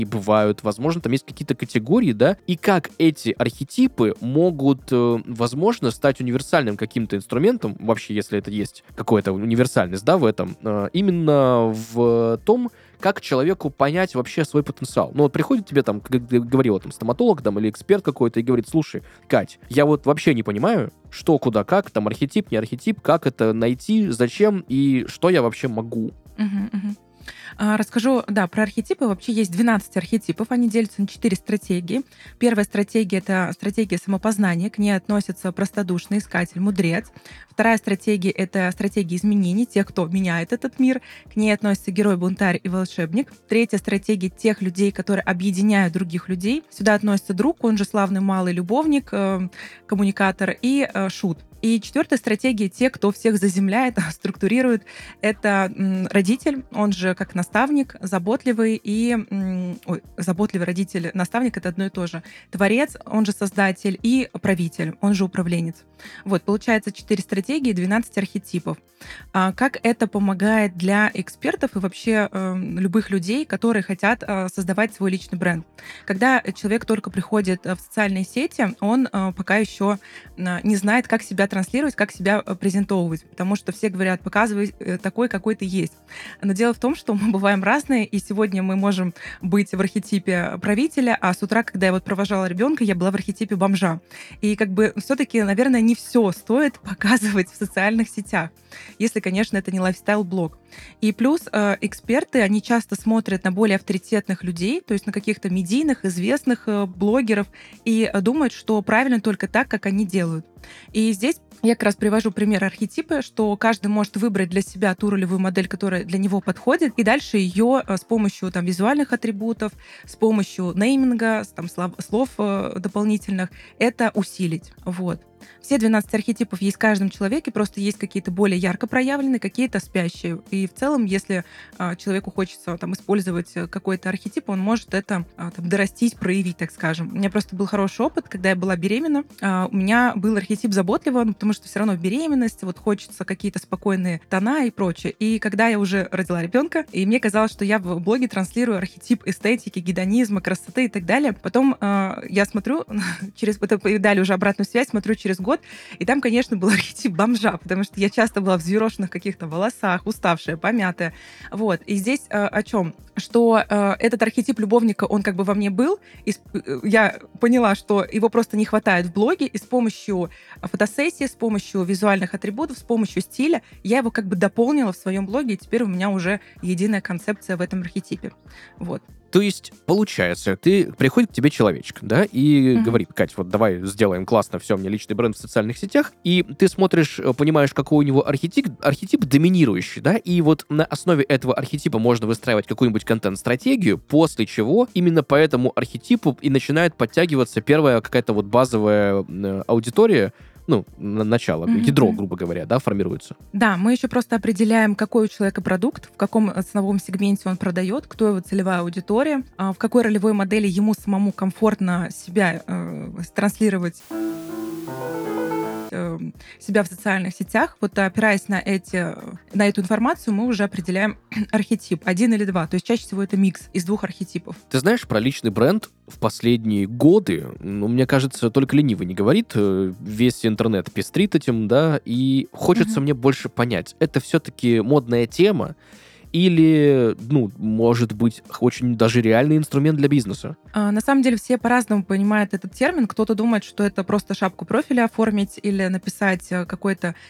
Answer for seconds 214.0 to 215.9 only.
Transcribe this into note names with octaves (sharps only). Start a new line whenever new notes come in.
A2 E4
E3
A2 F4
E3
C3
B4
E3
A4
A2 G#4
B4
E3
A4
A2 E4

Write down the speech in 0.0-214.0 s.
бывают, возможно, там есть какие-то категории, да, и как эти архетипы могут, э, возможно, стать универсальным каким-то инструментом, вообще, если это есть какая-то универсальность, да, в этом, э, именно в том, как человеку понять вообще свой потенциал. Ну вот приходит тебе там, как ты говорила, там стоматолог там, или эксперт какой-то и говорит, слушай, Кать, я вот вообще не понимаю, что, куда, как, там архетип, не архетип, как это найти, зачем и что я вообще могу. Uh-huh, uh-huh. А, расскажу, да, про архетипы. Вообще есть 12 архетипов, они делятся на 4 стратегии. Первая стратегия— это стратегия самопознания, к ней относится простодушный искатель, мудрец. Вторая стратегия— это стратегия изменений, тех, кто меняет этот мир. К ней относятся герой, бунтарь и волшебник. Третья стратегия— тех людей, которые объединяют других людей. Сюда относится друг, он же славный малый любовник, э, коммуникатор и э, шут. И четвертая стратегия, те, кто всех заземляет, структурирует, это родитель, он же как наставник, заботливый и... Ой, заботливый родитель, наставник— это одно и то же. Творец, он же создатель, и правитель, он же управленец. Вот, получается 4 стратегии, 12 архетипов. А как это помогает для экспертов и вообще э, любых людей, которые хотят э, создавать свой личный бренд? Когда человек только приходит в социальные сети, он э, пока еще э, не знает, как себя транслировать, как себя э, презентовывать, потому что все говорят, показывай э, такой, какой ты есть. Но дело в том, что мы бываем разные, и сегодня мы можем быть в архетипе правителя, а с утра, когда я вот провожала ребенка, я была в архетипе бомжа. И как бы все-таки, наверное, не все стоит показывать в социальных сетях, если, конечно, это не лайфстайл-блог. И плюс э, эксперты, они часто смотрят на более авторитетных людей, то есть на каких-то медийных, известных блогеров, и думают, что правильно только так, как они делают. И здесь я как раз привожу пример архетипа, что каждый может выбрать для себя ту ролевую модель, которая для него подходит, и дальше ее э, с помощью там, визуальных атрибутов, с помощью нейминга, там, слов, слов э, дополнительных, это усилить. Вот. Все 12 архетипов есть в каждом человеке, просто есть какие-то более ярко проявленные, какие-то спящие. И в целом, если а, человеку хочется там, использовать э, какой-то архетип, он может это а, там, дорастить, проявить, так скажем. У меня просто был хороший опыт, когда я была беременна. А, у меня был архетип заботливого, ну, потому что все равно в беременности вот хочется какие-то спокойные тона и прочее. И когда я уже родила ребенка, и мне казалось, что я в блоге транслирую архетип эстетики, гедонизма, красоты и так далее. Потом я смотрю через, это дали уже обратную связь, смотрю через год, и там, конечно, был архетип бомжа, потому что я часто была в взъерошенных каких-то волосах, уставшая, помятая. Вот. И здесь э, о чем? Что э, этот архетип любовника, он как бы во мне был, и э, я поняла, что его просто не хватает в блоге, и с помощью фотосессии, с помощью визуальных атрибутов, с помощью стиля я его как бы дополнила в своем блоге, и теперь у меня уже единая концепция в этом архетипе. Вот. То есть, получается, ты приходит к тебе человечек, да, и mm-hmm. говорит, Кать, вот давай сделаем классно все, мне личный бренд в социальных сетях, и ты смотришь, э, понимаешь, какой у него архетип, архетип доминирующий, да, и вот на основе этого архетипа можно выстраивать какую-нибудь контент-стратегию, после чего именно по этому архетипу и начинает подтягиваться первая какая-то вот базовая э, аудитория, ну, на начало, Мгм, ядро, грубо говоря, да, формируется. Да, мы еще просто определяем, какой у человека продукт, в каком ценовом сегменте он продает, кто его целевая аудитория, а, в какой ролевой модели ему самому комфортно себя э, транслировать